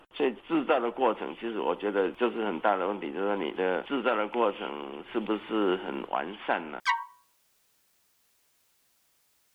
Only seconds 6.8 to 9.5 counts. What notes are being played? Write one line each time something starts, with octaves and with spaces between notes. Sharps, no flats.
A#5 B5 C#6 G6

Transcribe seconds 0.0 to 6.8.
所以制造的过程，其实我觉得就是很大的问题，就是说你的制造的过程是不是很完善呢？